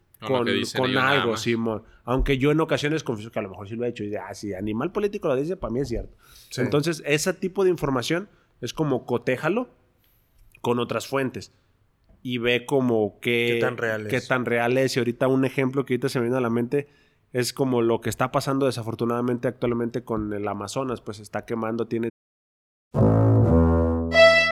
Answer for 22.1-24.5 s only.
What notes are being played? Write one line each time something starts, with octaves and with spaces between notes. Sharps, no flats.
A1
E2
E5